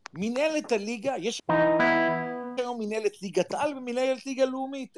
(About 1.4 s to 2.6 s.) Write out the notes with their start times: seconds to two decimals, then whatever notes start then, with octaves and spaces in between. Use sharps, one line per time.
1.49 E3 D#4
1.80 B3 E4